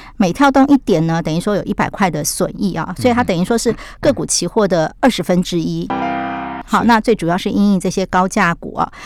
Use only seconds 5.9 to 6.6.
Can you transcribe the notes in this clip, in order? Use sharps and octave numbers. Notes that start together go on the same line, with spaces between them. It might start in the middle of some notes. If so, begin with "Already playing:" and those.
Already playing: C2 C3 E3 G3 G5
F5